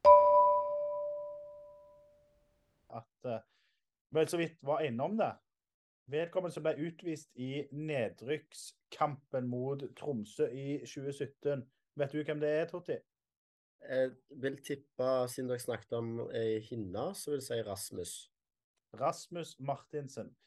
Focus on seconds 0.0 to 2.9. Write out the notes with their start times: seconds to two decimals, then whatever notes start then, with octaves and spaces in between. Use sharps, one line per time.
0.05 D5 B5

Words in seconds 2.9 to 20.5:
at vi så vidt var innom det. Vedkommende som ble utvist i nedrykkskampen mot Tromsø i 2017. Vet du hvem det er, Totti? Jeg vil tippe, siden dere snakket om ei hinne, så vil jeg si Rasmus. Rasmus Martinsen.